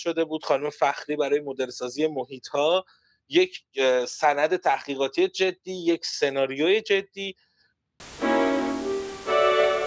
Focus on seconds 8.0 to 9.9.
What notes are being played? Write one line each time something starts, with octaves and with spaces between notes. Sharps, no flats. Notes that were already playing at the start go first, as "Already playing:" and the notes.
A#3 C#4 D#4 E4 F#4
G4
F#4 A4 C#5 D5 E5 F#5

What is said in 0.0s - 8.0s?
شده بود. خانم فخری برای مدل سازی محیط ها یک سند تحقیقاتی جدی یک سناریوی جدی